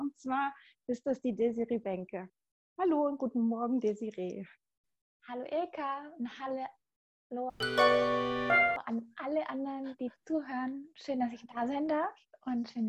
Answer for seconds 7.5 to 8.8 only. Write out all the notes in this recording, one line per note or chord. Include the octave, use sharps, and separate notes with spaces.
B2 G4 A4 F#6
B4 D5 F#5 C#6 F#6
F5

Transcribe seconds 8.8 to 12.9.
an alle anderen, die zuhören. Schön, dass ich da sein darf und schön,